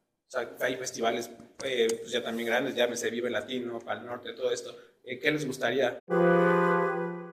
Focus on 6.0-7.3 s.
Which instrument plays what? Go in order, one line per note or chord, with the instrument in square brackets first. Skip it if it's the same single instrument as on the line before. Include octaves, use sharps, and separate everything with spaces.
[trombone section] F3 [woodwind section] G4 G#4 B4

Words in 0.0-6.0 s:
O sea, hay festivales eh, pues ya también grandes, llámese Vive Latino, para el norte, todo esto. Eh, ¿Qué les gustaría?